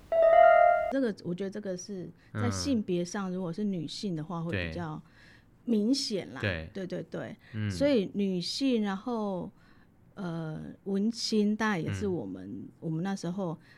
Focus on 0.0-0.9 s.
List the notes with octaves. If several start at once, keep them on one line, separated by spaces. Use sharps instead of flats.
E5
D#5
F5
F6